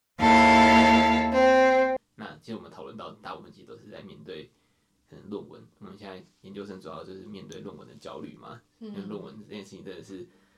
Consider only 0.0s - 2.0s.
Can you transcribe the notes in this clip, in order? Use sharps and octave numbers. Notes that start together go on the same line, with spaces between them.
D#2 E4 A4 F5
C4